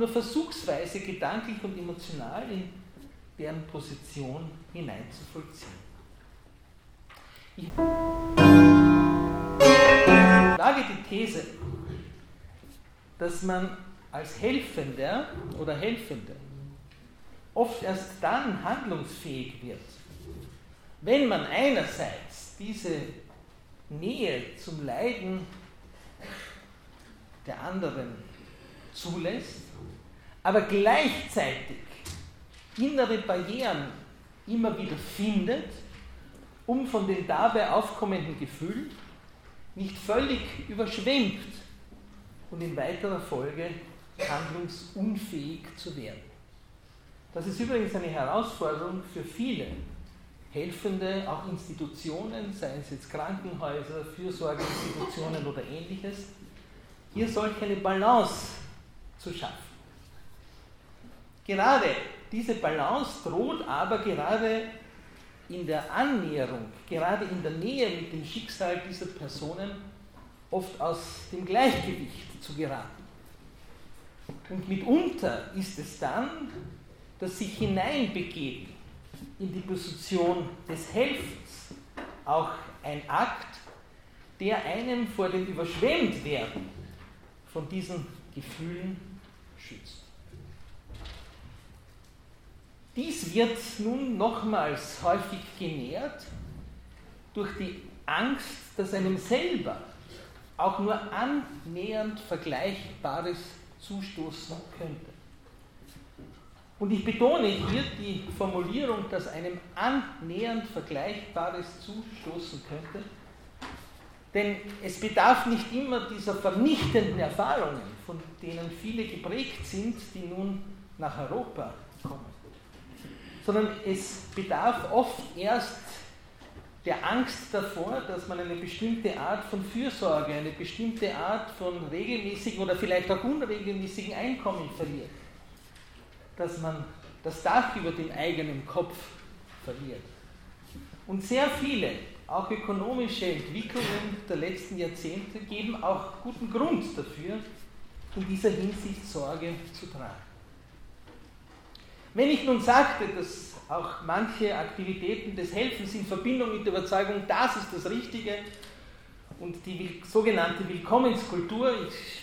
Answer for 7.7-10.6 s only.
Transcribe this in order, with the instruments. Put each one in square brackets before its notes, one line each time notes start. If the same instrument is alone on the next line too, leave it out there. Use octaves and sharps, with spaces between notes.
[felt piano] E4
[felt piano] G2 E3 G6 [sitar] F4
[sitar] C4 G#4 C#5
[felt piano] A#6 E7
[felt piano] F#3 C4 [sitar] A3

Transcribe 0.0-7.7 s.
nur versuchsweise gedanklich und emotional in deren Position hineinzuvollziehen. Ich